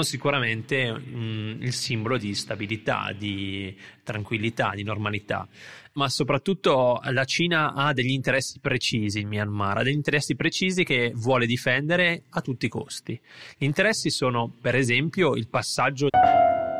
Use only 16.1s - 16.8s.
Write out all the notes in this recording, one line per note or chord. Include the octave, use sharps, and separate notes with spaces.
F#5
F5
E5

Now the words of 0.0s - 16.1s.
sicuramente mh, mm, il simbolo di stabilità, di tranquillità, di normalità ma soprattutto la Cina ha degli interessi precisi in Myanmar, ha degli interessi precisi che vuole difendere a tutti i costi. Gli interessi sono, per esempio, il passaggio